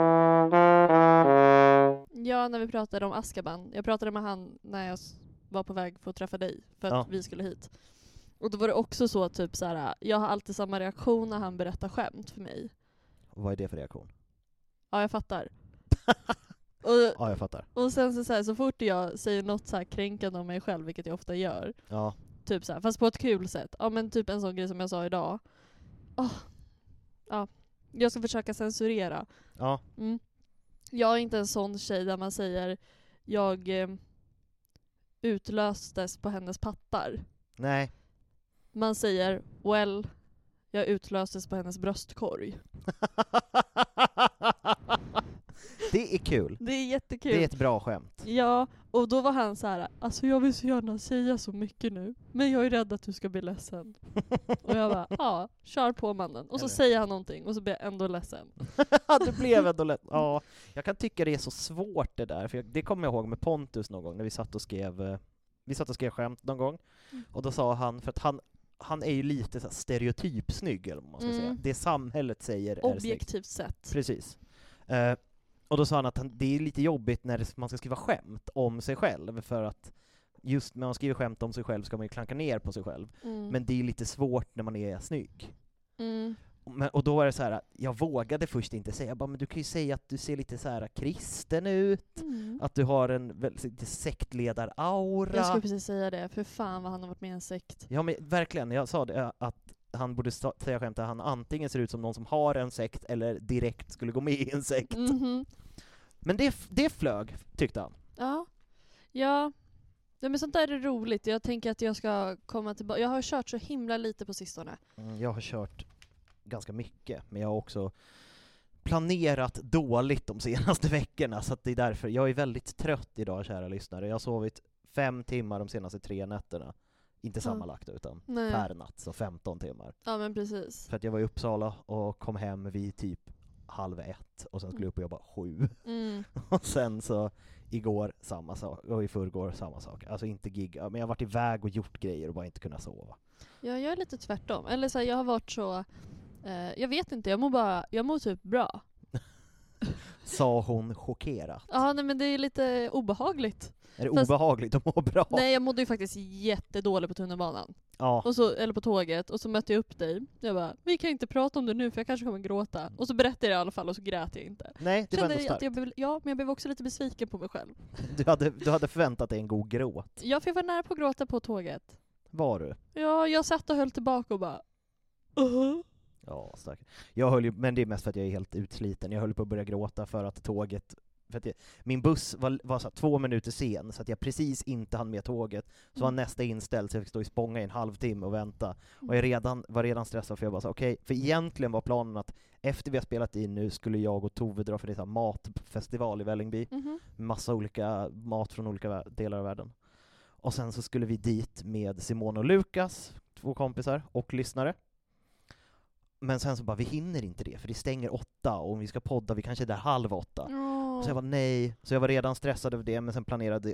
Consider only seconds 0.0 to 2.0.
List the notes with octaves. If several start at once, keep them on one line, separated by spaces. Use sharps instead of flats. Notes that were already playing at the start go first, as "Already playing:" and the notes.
Already playing: E3
F3
E3
C#3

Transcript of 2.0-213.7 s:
Ja, när vi pratade om Askaban. Jag pratade med han när jag var på väg för att träffa dig, för att Ja. vi skulle hit. Och då var det också så typ så här. jag har alltid samma reaktion när han berättar skämt för mig. Och vad är det för reaktion? Ja, jag fattar. och, Ja, jag fattar. och sen så, så, här, så fort jag säger något så här kränkande om mig själv, vilket jag ofta gör, Ja, Typ så här, fast på ett kul sätt. Ja men typ en sån grej som jag sa idag. Åh. Ja. Jag ska försöka censurera. ja. Mm. Jag är inte en sån tjej där man säger jag eh, utlöstes på hennes pattar. Nej, Man säger well, jag utlöstes på hennes bröstkorg. det är kul. Det är jättekul. Det är ett bra skämt. Ja, och då var han så här, alltså jag vill så gärna säga så mycket nu, men jag är rädd att du ska bli ledsen. och jag bara, ja, kör på mannen. Och så Eller? säger han någonting och så blir jag ändå ledsen. det blev ändå lätt. Ja, jag kan tycka det är så svårt det där, för jag, det kommer jag ihåg med Pontus någon gång när vi satt och skrev, eh, vi satt och skrev skämt någon gång, Mm. och då sa han, för att han, han är ju lite så här eller vad man ska Mm. säga. Det samhället säger är snyggt. Objektivt sett. Precis. Eh, och då sa han att han, det är lite jobbigt när man ska skriva skämt om sig själv, för att just när man skriver skämt om sig själv ska man ju klanka ner på sig själv. Mm. Men det är lite svårt när man är snygg. Mm. Men, och då var det så här, jag vågade först inte säga, jag bara, men du kan ju säga att du ser lite så här kristen ut, Mm. att du har en väldigt sektledar-aura. Jag skulle precis säga det, för fan vad han har varit med i en sekt. Ja men verkligen, jag sa det att han borde säga skämt att han antingen ser ut som någon som har en sekt eller direkt skulle gå med i en sekt. Mhm. Men det, det flög, tyckte han. Ja. Ja. Ja men sånt där är roligt, jag tänker att jag ska komma tillbaka. Jag har kört så himla lite på sistone. Mm, Jag har kört ganska mycket, men jag har också planerat dåligt de senaste veckorna, så det är därför. Jag är väldigt trött idag, kära lyssnare. Jag har sovit fem timmar de senaste tre nätterna. Inte Ja. sammanlagt utan Nej. per natt, så 15 timmar. Ja men precis. För att jag var i Uppsala och kom hem vid typ halv ett och sen skulle jag upp och jobba sju. Mm. Och sen så igår samma sak, och i förrgår samma sak. Alltså inte gigga, men jag har varit iväg och gjort grejer och bara inte kunnat sova. Ja, jag är lite tvärtom. Eller så här, jag har varit så... Eh, jag vet inte, jag mår bara... Jag mår typ bra. Sa hon chockerat. Ja, nej men det är lite obehagligt. Är det Fast- obehagligt att må bra? Nej, jag mådde ju faktiskt jättedåligt på tunnelbanan. Ja. Och så, eller på tåget, och så mötte jag upp dig. Jag bara, vi kan inte prata om det nu för jag kanske kommer gråta. Och så berättade jag i alla fall och så grät jag inte. Nej, det var ändå att starkt. jag blev, ja, men jag blev också lite besviken på mig själv. Du hade, du hade förväntat dig en god gråt. Ja, för jag var nära på att gråta på tåget. Var du? Ja, jag satt och höll tillbaka och bara... Uh-huh. Ja, starkt. Jag höll ju, men det är mest för att jag är helt utsliten. Jag höll på att börja gråta för att tåget för att jag, min buss var, var så två minuter sen, så att jag precis inte hann med tåget. Så var Mm. nästa inställd, så jag fick stå i Spånga i en halvtimme och vänta. Och jag redan, var redan stressad för jag bara så okej, för egentligen var planen att efter vi har spelat in nu skulle jag och Tove dra för det är matfestival i Vällingby, Mhm. med massa olika mat från olika delar av världen. Och sen så skulle vi dit med Simone och Lukas, två kompisar och lyssnare. Men sen så bara, vi hinner inte det, för det stänger åtta, och om vi ska podda, vi kanske är där halv åtta. Åh. Så jag var nej, så jag var redan stressad över det, men sen planerade vi